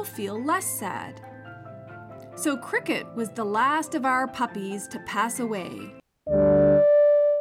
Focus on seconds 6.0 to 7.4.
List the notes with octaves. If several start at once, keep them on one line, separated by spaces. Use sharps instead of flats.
D2 D3 G3 D4 D5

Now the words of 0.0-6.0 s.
feel less sad. So, Cricket was the last of our puppies to pass away,